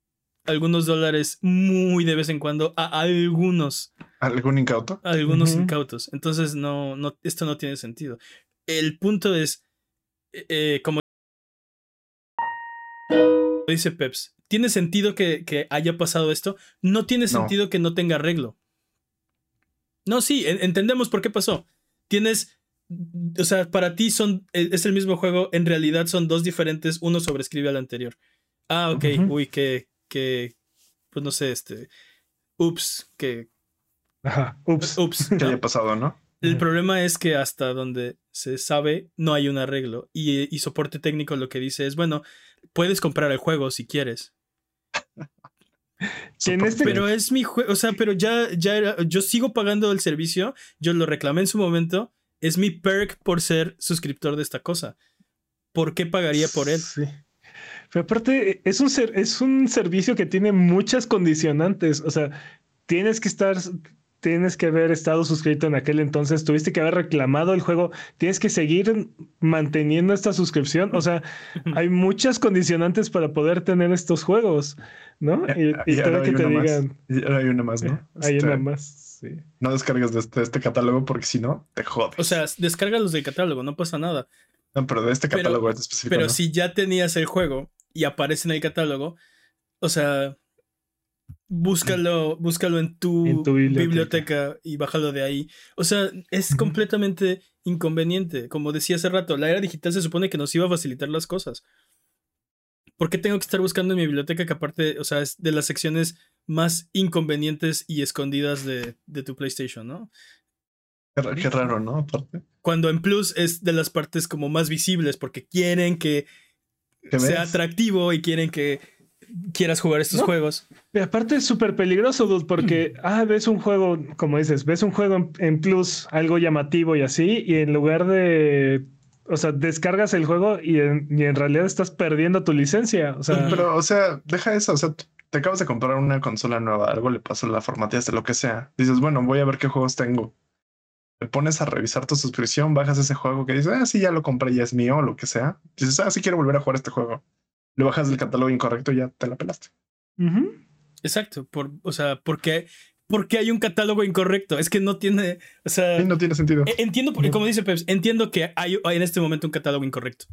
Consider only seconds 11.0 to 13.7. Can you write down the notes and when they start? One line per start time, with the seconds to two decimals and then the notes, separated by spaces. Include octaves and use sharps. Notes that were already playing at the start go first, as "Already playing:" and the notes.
12.39 A#5
13.10 D#4 B4 D#5